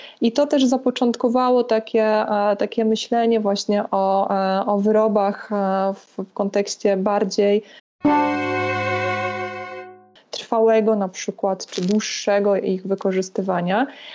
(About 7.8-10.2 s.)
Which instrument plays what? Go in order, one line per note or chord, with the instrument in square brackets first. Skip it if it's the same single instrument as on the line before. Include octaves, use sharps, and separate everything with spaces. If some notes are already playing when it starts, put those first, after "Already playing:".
[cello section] G#2 F#4 C5 [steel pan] D4